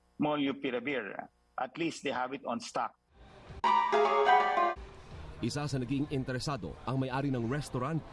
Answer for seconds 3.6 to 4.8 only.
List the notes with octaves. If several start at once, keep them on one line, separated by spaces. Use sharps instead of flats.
A#5 B5 C#6 D6
G#4 F5 A#5
G#4 C#5 C#6 D6
G#4 F#5 G5 B5
D5
F4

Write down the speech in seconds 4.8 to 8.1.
Isa sa naging interesado ang may-ari ng restaurant